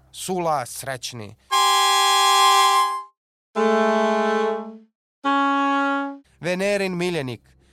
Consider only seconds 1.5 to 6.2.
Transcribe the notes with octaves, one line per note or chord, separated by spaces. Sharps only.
G4 G#5 C6
G#3 A3
C#4